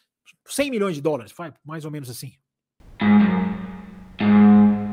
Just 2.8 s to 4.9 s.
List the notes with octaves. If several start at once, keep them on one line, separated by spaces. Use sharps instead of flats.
G#2
F#2
G#2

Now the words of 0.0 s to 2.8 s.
100 milhões de dólares, vai, mais ou menos assim,